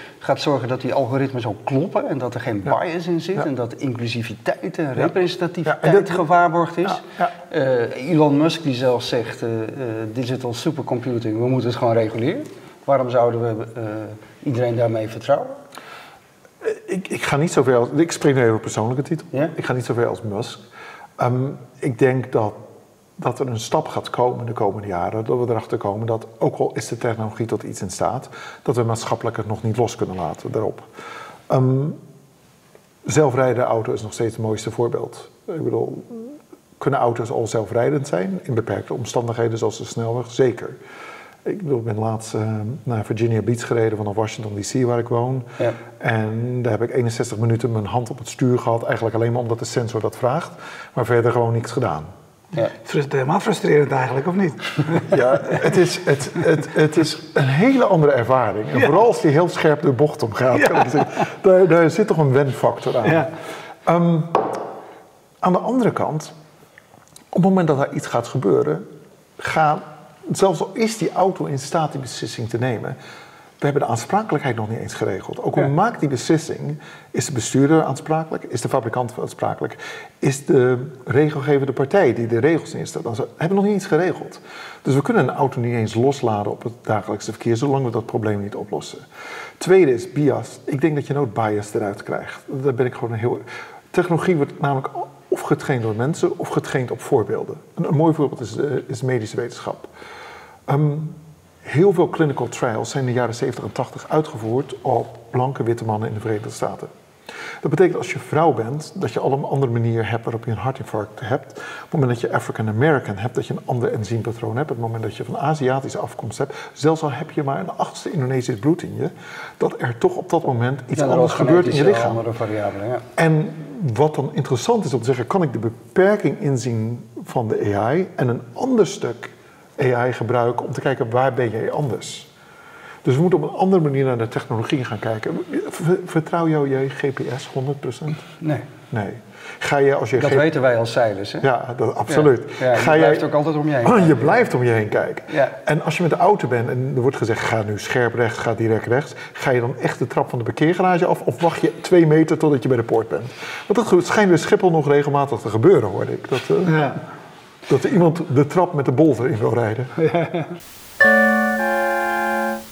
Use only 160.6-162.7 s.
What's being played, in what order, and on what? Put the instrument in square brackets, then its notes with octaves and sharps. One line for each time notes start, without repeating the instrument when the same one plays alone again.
[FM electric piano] A3 C#5 [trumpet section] D5 F#5 [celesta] A6
[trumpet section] F4 G5 G#5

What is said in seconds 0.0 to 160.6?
gaat zorgen dat die algoritmes ook kloppen en dat er geen bias in zit en dat inclusiviteit en representativiteit gewaarborgd is. Uh, Elon Musk die zelf zegt, uh, digital supercomputing, we moeten het gewoon reguleren. Waarom zouden we iedereen daarmee vertrouwen? Ik, ik, ga niet zover als, ik spreek nu even op persoonlijke titel, ik ga niet zover als Musk. Um, ik denk dat dat er een stap gaat komen de komende jaren, dat we erachter komen dat, ook al is de technologie tot iets in staat, dat we maatschappelijk het nog niet los kunnen laten daarop. Um, zelfrijdende auto is nog steeds het mooiste voorbeeld. Ik bedoel, kunnen auto's al zelfrijdend zijn in beperkte omstandigheden zoals de snelweg? Zeker. Ik bedoel, ik ben laatst uh, naar Virginia Beach gereden vanaf Washington DC, waar ik woon. Ja. En daar heb ik 61 minuten mijn hand op het stuur gehad, eigenlijk alleen maar omdat de sensor dat vraagt, maar verder gewoon niks gedaan. Ja. Het is helemaal frustrerend eigenlijk, of niet? Ja, het is, het, het, het is een hele andere ervaring. En vooral als die heel scherp de bocht omgaat. Ja. Daar, daar zit toch een wenfactor aan. Ja. Um, aan de andere kant, op het moment dat er iets gaat gebeuren, gaat, zelfs al is die auto in staat die beslissing te nemen, we hebben de aansprakelijkheid nog niet eens geregeld. Ook hoe maakt die beslissing? Is de bestuurder aansprakelijk? Is de fabrikant aansprakelijk? Is de regelgevende partij die de regels instelt? We hebben nog niet eens geregeld. Dus we kunnen een auto niet eens losladen op het dagelijkse verkeer, zolang we dat probleem niet oplossen. Tweede is bias. Ik denk dat je nooit bias eruit krijgt. Daar ben ik gewoon een heel. Technologie wordt namelijk of getraind door mensen of getraind op voorbeelden. Een, mooi voorbeeld is, uh, is medische wetenschap. Um, Heel veel clinical trials zijn in de jaren 70 en 80 uitgevoerd op blanke witte mannen in de Verenigde Staten. Dat betekent als je vrouw bent, dat je al een andere manier hebt waarop je een hartinfarct hebt. Op het moment dat je African American hebt, dat je een ander enzympatroon hebt. Op het moment dat je van Aziatische afkomst hebt, zelfs al heb je maar een achtste Indonesisch bloed in je, dat er toch op dat moment iets anders gebeurt in je lichaam. Ja. En wat dan interessant is om te zeggen, kan ik de beperking inzien van de AI en een ander stuk AI gebruiken om te kijken waar ben jij anders. Dus we moeten op een andere manier naar de technologie gaan kijken. Vertrouw jou je GPS 100%? Nee. Nee. Ga je als je dat weten wij als zeilers, hè? Ja, dat, absoluut. Ja, je blijft ook altijd om je heen kijken. Je blijft om je heen kijken. Ja. En als je met de auto bent en er wordt gezegd... ga nu scherp rechts, ga direct rechts... ga je dan echt de trap van de parkeergarage af... of wacht je twee meter totdat je bij de poort bent? Want dat schijnt bij Schiphol nog regelmatig te gebeuren, hoorde ik. Dat, uh, ja. Dat er iemand de trap met de bolver in wil rijden.